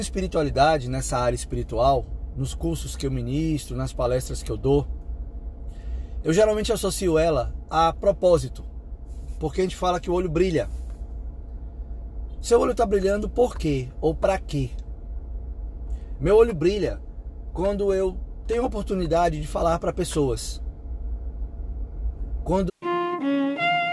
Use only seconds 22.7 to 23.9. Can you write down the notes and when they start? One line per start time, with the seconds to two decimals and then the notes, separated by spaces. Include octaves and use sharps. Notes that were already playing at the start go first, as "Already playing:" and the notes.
22.83 F4
23.21 C#4
23.59 F5